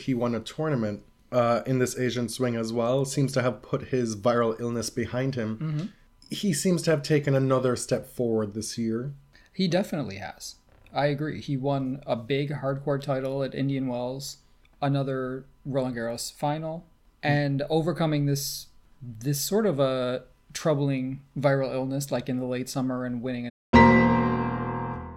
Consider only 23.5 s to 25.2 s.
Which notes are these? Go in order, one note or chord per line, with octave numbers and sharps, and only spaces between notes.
E1 A#3 C5 A#5 C6 B6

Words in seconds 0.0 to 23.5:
He won a tournament uh, in this Asian swing as well. Seems to have put his viral illness behind him. Mm-hmm. He seems to have taken another step forward this year. He definitely has. I agree. He won a big hardcore title at Indian Wells, another Roland Garros final, hmm. and overcoming this this sort of a troubling viral illness like in the late summer and winning a